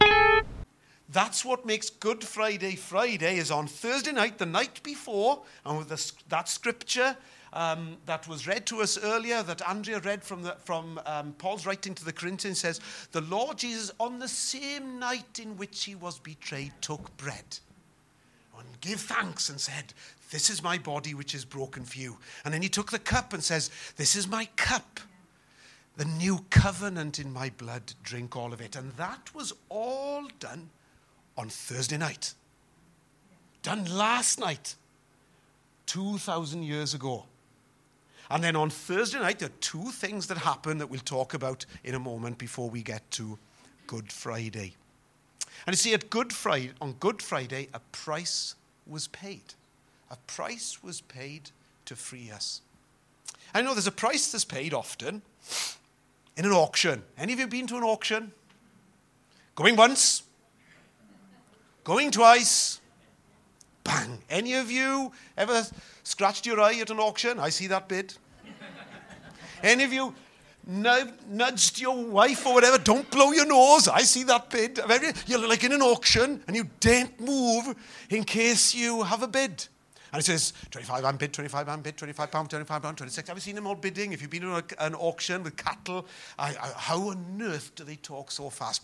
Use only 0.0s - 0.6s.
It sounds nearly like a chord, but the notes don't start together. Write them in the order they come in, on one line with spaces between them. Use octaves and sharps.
G#4 G#5 A4